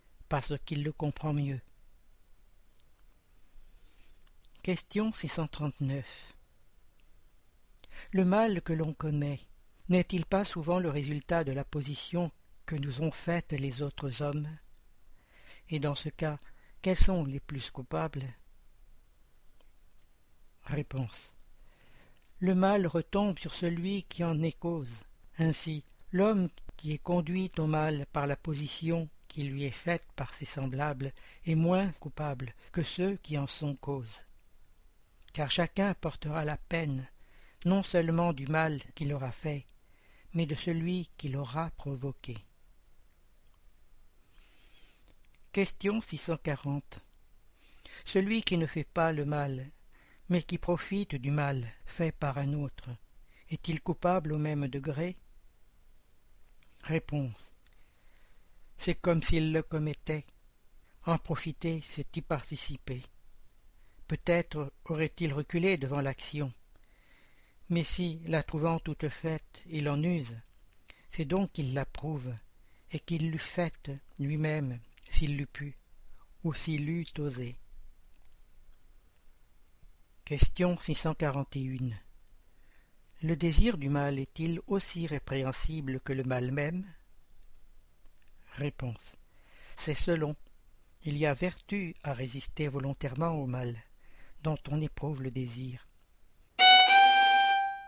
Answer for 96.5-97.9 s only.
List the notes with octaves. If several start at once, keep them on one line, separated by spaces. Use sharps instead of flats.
F#5
G5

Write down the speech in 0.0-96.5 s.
parce qu'il le comprend mieux. Question 639 Le mal que l'on commet n'est-il pas souvent le résultat de la position que nous ont faite les autres hommes? Et dans ce cas, quels sont les plus coupables? Réponse. Le mal retombe sur celui qui en est cause. Ainsi, l'homme qui est conduit au mal par la position qui lui est faite par ses semblables est moins coupable que ceux qui en sont cause. Car chacun portera la peine, non seulement du mal qu'il aura fait, mais de celui qui l'aura provoqué. Question 640 Celui qui ne fait pas le mal mais qui profite du mal fait par un autre, est-il coupable au même degré? Réponse. C'est comme s'il le commettait. En profiter, c'est y participer. Peut-être aurait-il reculé devant l'action. Mais si, la trouvant toute faite, il en use, c'est donc qu'il l'approuve, et qu'il l'eût faite lui-même, s'il l'eût pu, ou s'il eût osé. Question 641 Le désir du mal est-il aussi répréhensible que le mal même? Réponse C'est selon. Il y a vertu à résister volontairement au mal, dont on éprouve le désir,